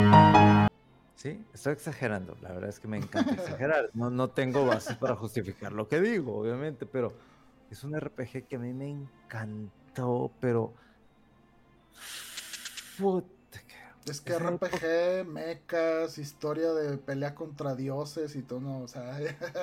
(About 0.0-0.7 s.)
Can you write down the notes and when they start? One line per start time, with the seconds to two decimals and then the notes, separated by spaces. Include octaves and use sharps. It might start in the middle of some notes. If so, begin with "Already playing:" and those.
Already playing: G#2
0.12 D#3 A#5
0.34 G#2 G#5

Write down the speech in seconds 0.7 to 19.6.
Sí, estoy exagerando. La verdad es que me encanta exagerar. No, no tengo bases para justificar lo que digo, obviamente, pero es un RPG que a mí me encantó, pero. Es que RPG, mechas, historia de pelea contra dioses y todo, no, o sea.